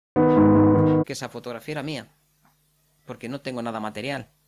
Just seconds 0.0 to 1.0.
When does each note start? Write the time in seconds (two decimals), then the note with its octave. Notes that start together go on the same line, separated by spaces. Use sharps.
0.16 D#3 B3
0.36 G#2
0.55 G#2
0.74 D#3